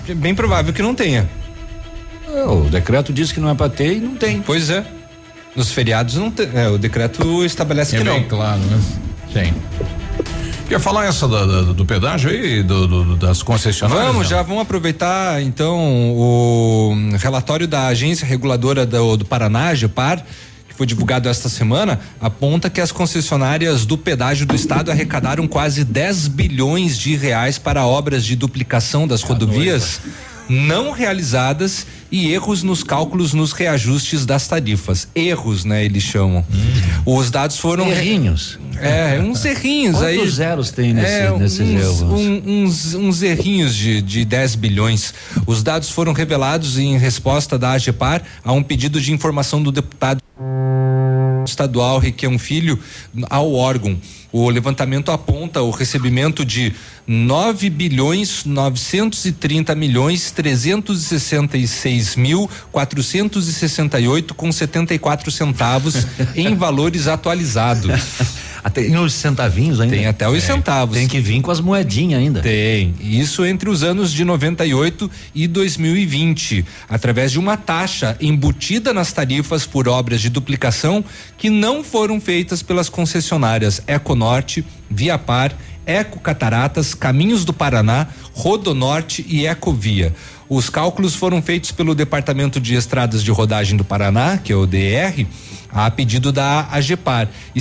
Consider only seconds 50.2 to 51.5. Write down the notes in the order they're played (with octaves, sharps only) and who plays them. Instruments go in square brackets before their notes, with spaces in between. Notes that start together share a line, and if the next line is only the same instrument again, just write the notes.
[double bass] C3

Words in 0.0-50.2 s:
é bem provável que não tenha. É, O decreto diz que não é para ter e não tem. Pois é. Nos feriados não tem. É, o decreto estabelece É que bem não. claro, né? Sim. Quer falar essa da- da- do pedágio aí, do, do- das concessionárias? Vamos, não? já vamos aproveitar então o relatório da Agência Reguladora do, do Paraná, GEPAR, que foi divulgado esta semana, aponta que as concessionárias do pedágio do estado arrecadaram quase 10 bilhões de reais para obras de duplicação das rodovias não realizadas e erros nos cálculos nos reajustes das tarifas. Erros, né, eles chamam. Os dados foram Errinhos. É, uns errinhos aí. Quantos zeros tem nesse- é, nesses uns, erros? um- uns, uns errinhos de, de 10 bilhões. Os dados foram revelados em resposta da AGEPAR a um pedido de informação do deputado